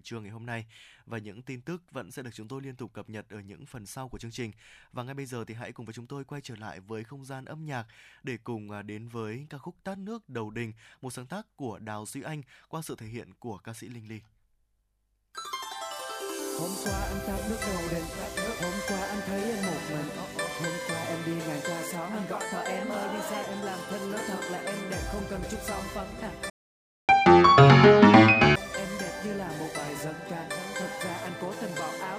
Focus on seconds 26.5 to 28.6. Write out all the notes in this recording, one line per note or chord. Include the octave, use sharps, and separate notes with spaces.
G5
F2
C#6
C#3
F#1
G#3
G#2
A2
D#7
D2